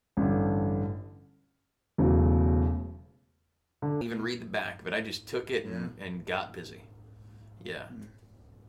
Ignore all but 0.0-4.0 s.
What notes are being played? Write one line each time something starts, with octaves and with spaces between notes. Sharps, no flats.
A1 G2 D3
E1 E2 C#3 F#3 A3
D3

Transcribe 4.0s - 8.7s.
even read the back, but I just took it and, Yeah. and got busy. Yeah.